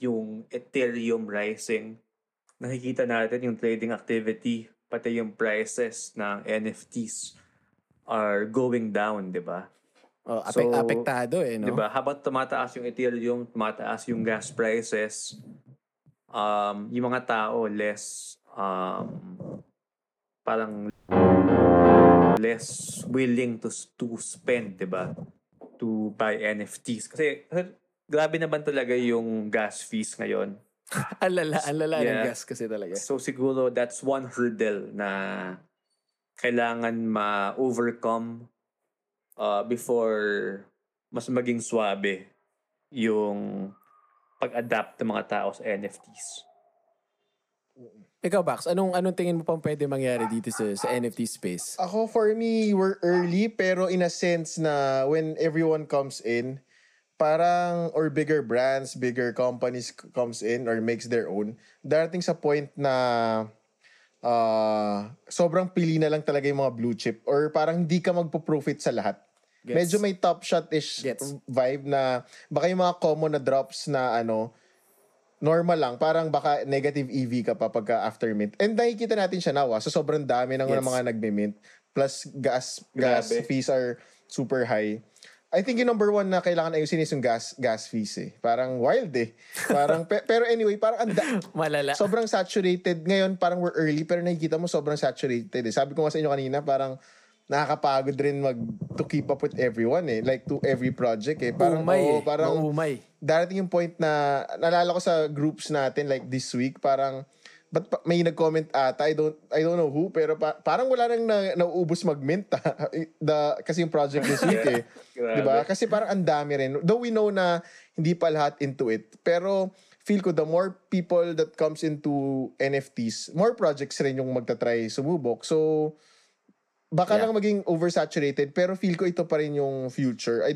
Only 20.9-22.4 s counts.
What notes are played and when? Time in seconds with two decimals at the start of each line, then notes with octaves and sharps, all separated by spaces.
21.10 F#2 A#2 G3 A#3 D4
21.47 F2 A#2 G3 A#3 D4
21.84 A#2 G3 A#3 D4
22.21 C#3 F#3 A#3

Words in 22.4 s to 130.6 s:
less willing to to spend, 'di ba? To buy NFTs. Kasi kasi grabe naman talaga yung gas fees ngayon. ang lala, ang lala ng Yeah. gas kasi talaga. So siguro that's one hurdle na kailangan ma-overcome uh, before mas maging swabe yung pag-adapt ng mga tao sa NFTs. Ikaw, Bax, anong, anong tingin mo pang pwede mangyari dito sa, sa NFT space? Ako, for me, we're early, pero in a sense na when everyone comes in, parang, or bigger brands, bigger companies comes in or makes their own, darating sa point na uh, sobrang pili na lang talaga yung mga blue chip or parang hindi ka magpo-profit sa lahat. Gets. Medyo may top shot-ish Gets. vibe na baka yung mga common na drops na ano, normal lang. Parang baka negative EV ka pa pagka after mint. And nakikita natin siya now. ah. So sobrang dami ng Yes. mga nagme-mint. Plus gas gas Grabe. fees are super high. I think yung number one na kailangan ayusin is yung gas gas fees eh. Parang wild eh. Parang, pe- pero anyway, parang ang da- Malala. sobrang saturated. Ngayon, parang we're early, pero nakikita mo sobrang saturated eh. Sabi ko nga sa inyo kanina, parang nakakapagod rin mag to keep up with everyone eh. Like to every project eh. Parang, Umay oo, eh. parang Maumay. darating yung point na nalala ko sa groups natin like this week parang but may nag-comment ata I don't I don't know who pero pa- parang wala nang na, nauubos mag-mint ah. the kasi yung project this week eh. 'Di ba? Kasi parang ang dami rin. Though we know na hindi pa lahat into it, pero feel ko the more people that comes into NFTs, more projects rin yung magta-try sumubok. So baka Yeah. lang maging oversaturated pero feel ko ito pa rin yung future. I